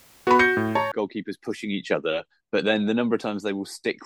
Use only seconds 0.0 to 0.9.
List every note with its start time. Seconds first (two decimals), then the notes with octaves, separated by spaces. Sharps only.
0.27 B3 F#4 B5
0.39 G6 A#6 C#7
0.57 A2
0.75 C#5 A5 A#5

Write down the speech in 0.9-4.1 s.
goalkeepers pushing each other," but then the number of times they will stick